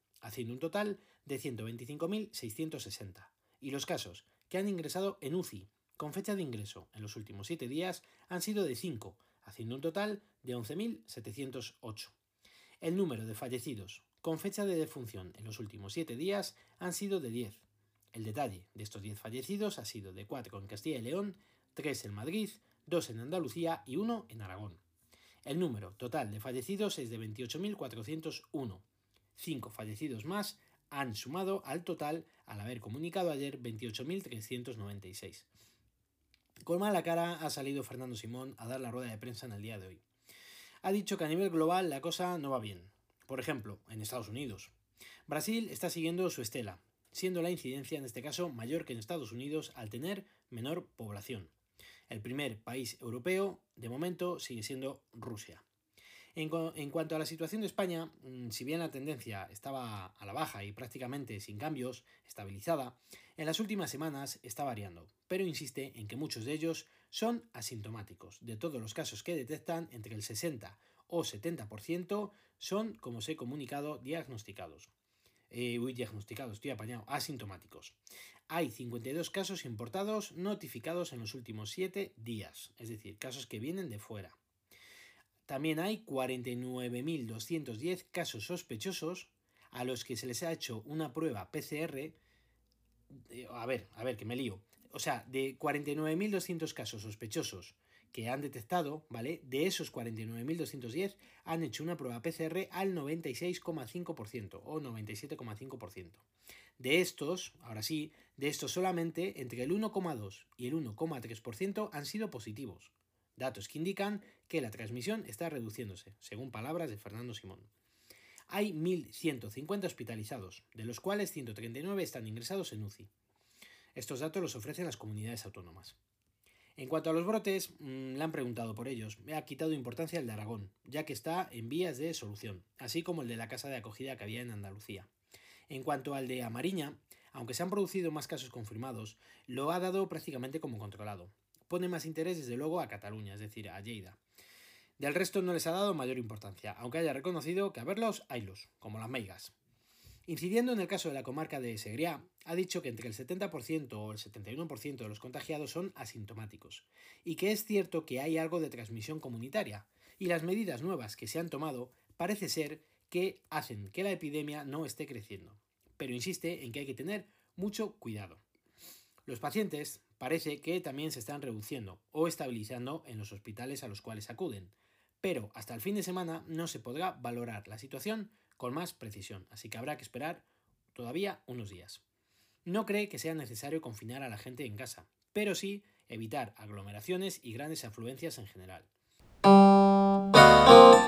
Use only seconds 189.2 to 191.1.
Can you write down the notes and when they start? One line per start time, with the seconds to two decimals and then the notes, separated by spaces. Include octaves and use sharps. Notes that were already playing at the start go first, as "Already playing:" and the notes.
189.44 G3
190.34 D2 B3 F#4 D#5 F5 F#5
190.67 F3 A#3 C4
190.93 A5